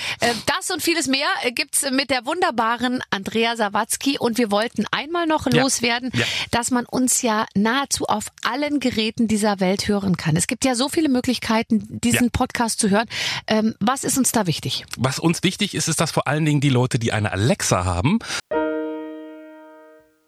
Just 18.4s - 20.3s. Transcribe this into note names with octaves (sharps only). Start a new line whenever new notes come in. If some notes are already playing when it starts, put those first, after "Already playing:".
D#4 A#4 D#5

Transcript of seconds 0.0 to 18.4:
Äh, das und vieles mehr äh, gibt's mit der wunderbaren Andrea Sawatzki. Und wir wollten einmal noch Ja. loswerden, Ja. dass man uns ja nahezu auf allen Geräten dieser Welt hören kann. Es gibt ja so viele Möglichkeiten, diesen Ja. Podcast zu hören. Ähm, was ist uns da wichtig? Was uns wichtig ist, ist, dass vor allen Dingen die Leute, die eine Alexa haben